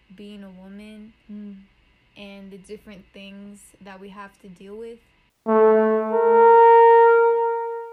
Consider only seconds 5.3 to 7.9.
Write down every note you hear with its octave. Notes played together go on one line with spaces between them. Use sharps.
A3
A#4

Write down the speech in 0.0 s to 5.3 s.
being a woman mm. And the different things that we have to deal with